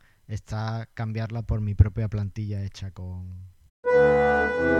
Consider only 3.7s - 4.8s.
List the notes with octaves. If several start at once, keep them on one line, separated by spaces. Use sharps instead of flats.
D2 D3 B4
E2 C3 E3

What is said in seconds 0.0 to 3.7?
está cambiarla por mi propia plantilla hecha con,